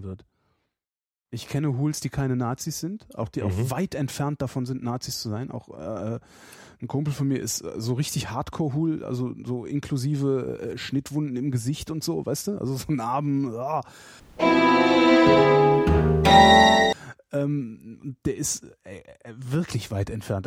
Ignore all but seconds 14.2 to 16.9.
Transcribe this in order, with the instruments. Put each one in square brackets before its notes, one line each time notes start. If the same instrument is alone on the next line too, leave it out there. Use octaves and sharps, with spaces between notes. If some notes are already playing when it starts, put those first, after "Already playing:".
[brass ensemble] B2 F3 [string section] B3 C4 E4
[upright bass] D3 [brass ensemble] G#4
[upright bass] D#2
[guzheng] F2 G3 C#4 [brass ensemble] A3 [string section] A#5 A#6 B6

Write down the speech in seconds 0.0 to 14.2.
wird. Ich kenne Hools, die keine Nazis sind, auch die mhm. auch weit entfernt davon sind, Nazis zu sein. Auch äh, ein Kumpel von mir ist so richtig Hardcore-Hool, also so inklusive äh, Schnittwunden im Gesicht und so, weißt du? Also so Narben. Oh.